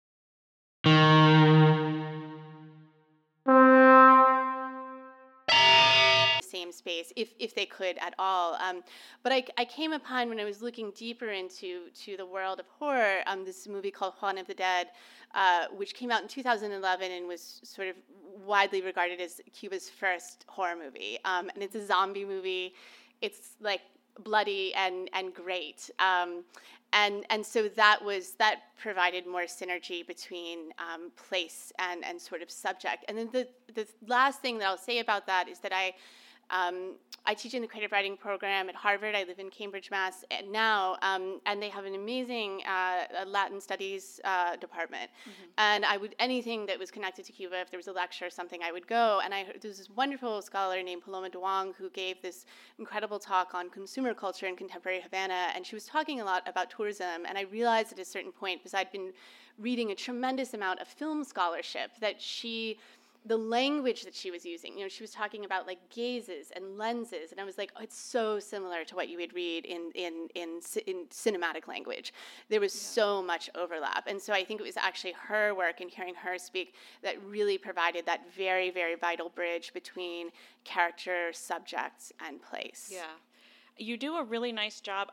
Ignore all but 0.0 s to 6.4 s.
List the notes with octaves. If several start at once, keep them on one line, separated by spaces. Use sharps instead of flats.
D#3
C4
E5 A#5